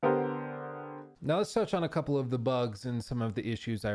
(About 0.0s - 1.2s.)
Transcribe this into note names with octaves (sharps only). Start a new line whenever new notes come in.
D3 B3 G4 A#4 C5